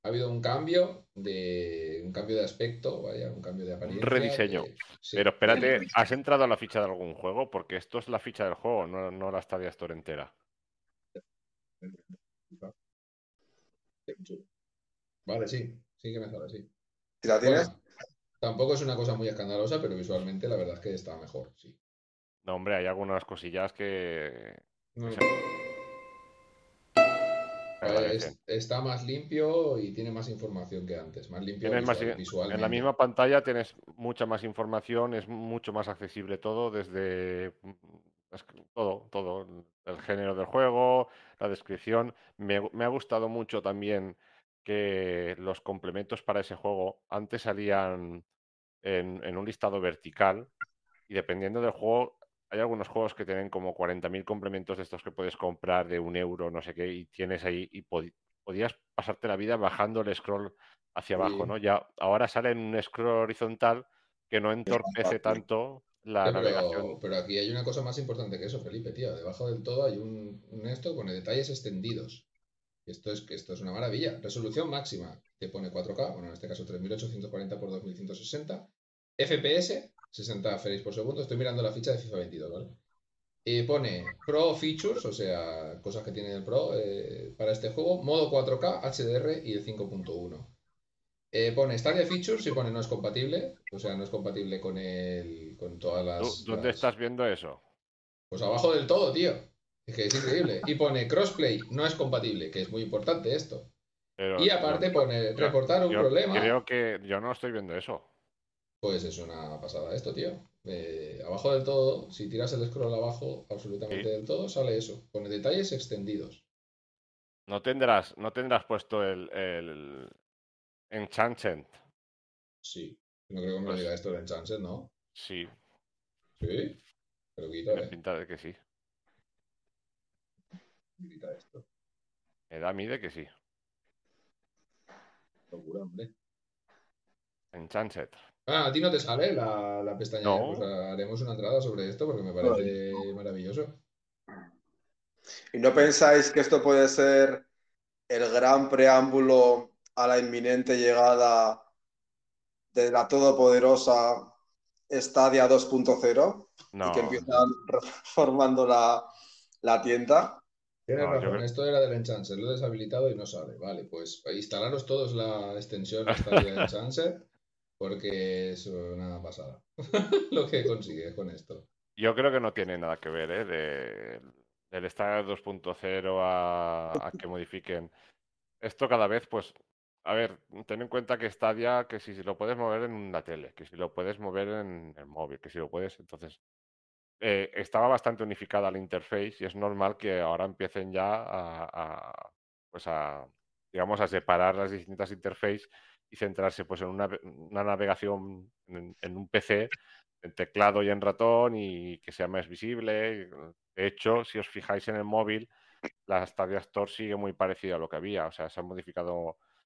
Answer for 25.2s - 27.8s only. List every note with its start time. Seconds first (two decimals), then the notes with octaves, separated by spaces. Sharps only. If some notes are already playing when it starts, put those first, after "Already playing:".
25.21 C5
26.97 E5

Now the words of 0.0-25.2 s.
ha habido un cambio de un cambio de aspecto, vaya, un cambio de apariencia. Un rediseño. Pero espérate, ¿has entrado a la ficha de algún juego? Porque esto es la ficha del juego, no, no la Stadia Store entera. Vale, sí, sí que me sale así. la tienes? tampoco es una cosa muy escandalosa, pero visualmente la verdad es que está mejor, sí. No, hombre, hay algunas cosillas que,